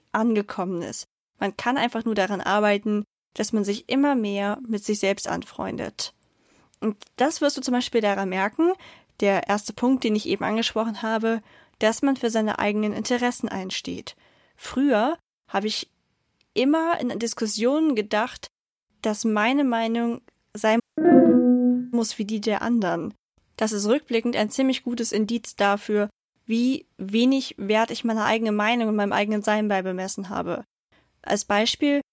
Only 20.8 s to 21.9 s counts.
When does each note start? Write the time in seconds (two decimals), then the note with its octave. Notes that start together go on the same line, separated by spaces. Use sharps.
20.98 D#4
21.05 F4
21.12 C4
21.19 E4
21.26 B3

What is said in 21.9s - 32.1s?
muss wie die der anderen. Das ist rückblickend ein ziemlich gutes Indiz dafür, wie wenig Wert ich meiner eigenen Meinung und meinem eigenen Sein beibemessen habe. Als Beispiel,